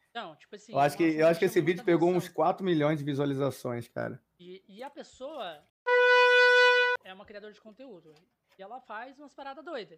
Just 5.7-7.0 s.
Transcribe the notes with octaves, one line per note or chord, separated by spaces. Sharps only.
B4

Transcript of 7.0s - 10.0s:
é uma criadora de conteúdo. E ela faz umas paradas doidas,